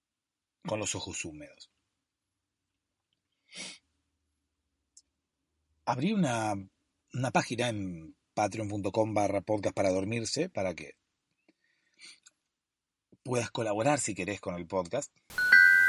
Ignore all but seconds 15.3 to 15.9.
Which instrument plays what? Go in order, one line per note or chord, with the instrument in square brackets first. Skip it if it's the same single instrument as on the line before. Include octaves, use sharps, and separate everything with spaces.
[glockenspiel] F#6
F#6 G6 B6
F#6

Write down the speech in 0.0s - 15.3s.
con los ojos húmedos. Abrí una, una página en patreon.com barra podcast para dormirse para que puedas colaborar si querés con el podcast,